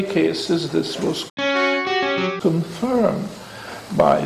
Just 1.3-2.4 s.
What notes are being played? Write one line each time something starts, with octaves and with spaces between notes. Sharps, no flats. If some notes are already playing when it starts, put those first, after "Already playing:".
C#4
F#4
F#4 G4
C#4
F#3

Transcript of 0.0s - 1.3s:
cases this was